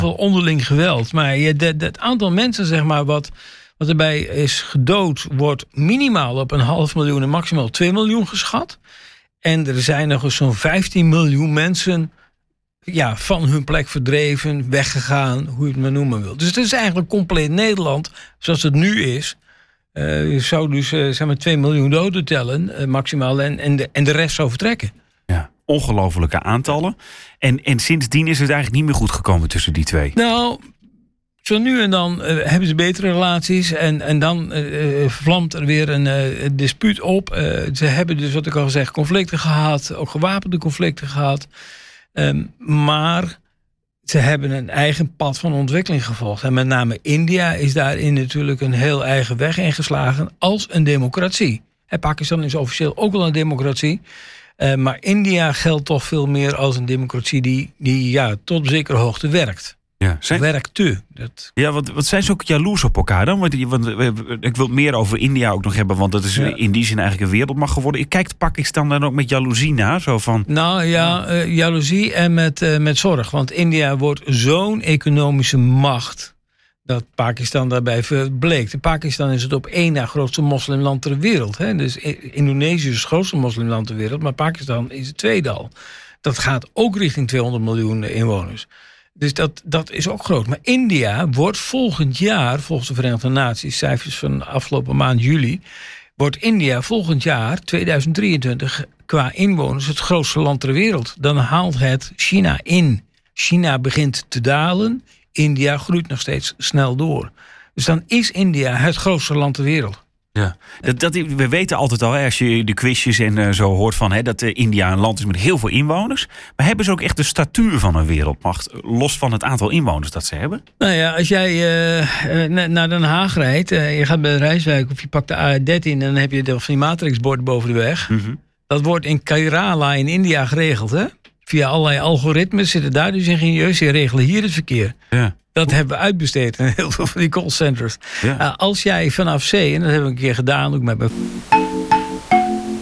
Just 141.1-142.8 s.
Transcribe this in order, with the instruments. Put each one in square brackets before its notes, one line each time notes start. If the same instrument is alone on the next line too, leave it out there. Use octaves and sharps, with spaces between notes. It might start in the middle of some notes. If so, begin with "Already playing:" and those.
Already playing: [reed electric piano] F#3 A#3 C#4 F4
[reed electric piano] F#3 C4 D#4 A4 [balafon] A5
[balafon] A5
[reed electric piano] A3 C4 F4 [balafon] F#5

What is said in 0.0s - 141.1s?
veel onderling geweld. Maar je, dat, dat aantal mensen, zeg maar, wat, wat erbij is gedood, wordt minimaal op een half miljoen en maximaal 2 miljoen geschat. En er zijn nog eens zo'n 15 miljoen mensen ja, van hun plek verdreven, weggegaan, hoe je het maar noemen wil. Dus het is eigenlijk compleet Nederland zoals het nu is. Eh, je zou dus eh, zeg maar 2 miljoen doden tellen, eh, maximaal, en, en, de, en de rest zou vertrekken. Ja, ongelofelijke aantallen. En, en sindsdien is het eigenlijk niet meer goed gekomen tussen die twee. Nou, zo nu en dan hebben ze betere relaties. En, en dan eh, vlamt er weer een eh, dispuut op. Ze hebben dus, wat ik al gezegd, conflicten gehad. Ook gewapende conflicten gehad. Ehm, maar ze hebben een eigen pad van ontwikkeling gevolgd. En met name India is daarin natuurlijk een heel eigen weg ingeslagen als een democratie. En Pakistan is officieel ook wel een democratie. Eh, maar India geldt toch veel meer als een democratie die, die ja, tot zekere hoogte werkt. Ja, zijn, werkte. Dat, ja wat, wat zijn ze ook jaloers op elkaar dan? Want, want we- ik wil het meer over India ook nog hebben, want dat is Ja. in die zin eigenlijk een wereldmacht geworden. Kijkt Pakistan dan ook met jaloezie naar? Zo van, nou ja, eh, jaloezie en met, eh, met zorg. Want India wordt zo'n economische macht. Dat Pakistan daarbij verbleekt. Pakistan is het op één na grootste moslimland ter wereld. Hè? Dus Indonesië is het grootste moslimland ter wereld. Maar Pakistan is het tweede al. Dat gaat ook richting 200 miljoen inwoners. Dus dat, dat is ook groot. Maar India wordt volgend jaar, volgens de Verenigde Naties, cijfers van afgelopen maand juli, wordt India volgend jaar, 2023, qua inwoners het grootste land ter wereld. Dan haalt het China in. China begint te dalen, India groeit nog steeds snel door. Dus dan is India het grootste land ter wereld. Ja, dat, dat, we weten altijd al, hè, als je de quizjes en eh, zo hoort van hè, dat eh, India een land is met heel veel inwoners. Maar hebben ze ook echt de statuur van een wereldmacht, los van het aantal inwoners dat ze hebben? Nou ja, als jij eh, na- naar Den Haag rijdt, eh, je gaat bij Rijswijk of je pakt de A13 en dan heb je de, van die matrixbord boven de weg. Mhm. Dat wordt in Kerala in India geregeld, hè? Via allerlei algoritmes zitten daar dus ingenieurs die regelen hier het verkeer. Ja. Dat hebben we uitbesteed in heel veel van die callcenters. Ja. Uh, als jij vanaf zee, en dat hebben we een keer gedaan, ook met mijn